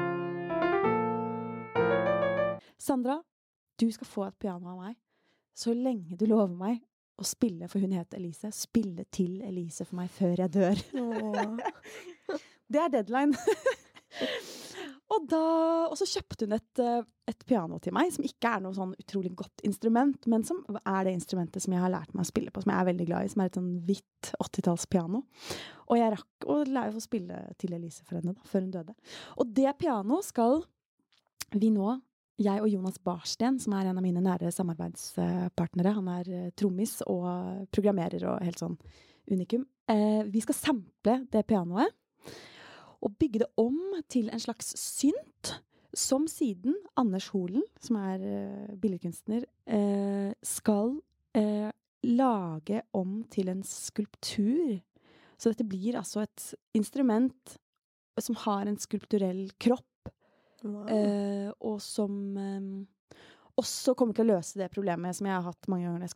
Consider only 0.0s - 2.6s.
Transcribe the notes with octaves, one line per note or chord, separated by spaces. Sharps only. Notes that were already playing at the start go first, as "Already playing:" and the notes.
Already playing: C#3 F3 F4
E4
F4
G4
A#2 F3 A4
A2 F3 A#4
C#5
D5
C#5
D5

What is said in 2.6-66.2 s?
Sandra, du skal få et piano av meg så lenge du lover meg å spille, for hun het Elise, spille til Elise for meg før jeg dør. det er deadline. Og, da, og så kjøpte hun et, eh, et, piano til meg, som ikke er noe sånn utrolig godt instrument, men som er det instrumentet som jeg har lært meg å spille på, som jeg er veldig glad i, som er et sånn hvitt 80-tallspiano. Og jeg rakk å lære å spille til Elise for henne, da, før hun døde. Og det pianoet skal vi nå jeg og Jonas Barsten, som er en av mine nære samarbeidspartnere, han er eh, trommis og programmerer og helt sånn unikum, eh, vi skal sample det pianoet og bygge det om til en slags synt, som siden Anders Holen, som er uh, billedkunstner, uh, skal uh, lage om til en skulptur. Så dette blir altså et instrument som har en skulpturell kropp, wow. og som um, også kommer til å løse det problemet som jeg har hatt mange ganger når jeg